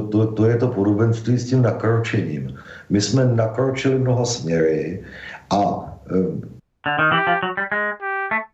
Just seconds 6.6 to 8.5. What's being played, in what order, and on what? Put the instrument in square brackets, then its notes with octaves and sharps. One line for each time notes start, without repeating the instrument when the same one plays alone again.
[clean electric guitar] D3
D#3
[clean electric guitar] E3 [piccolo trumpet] G4
[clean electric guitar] F3
F#3
G3
G#3
[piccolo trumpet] G4
[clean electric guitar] A3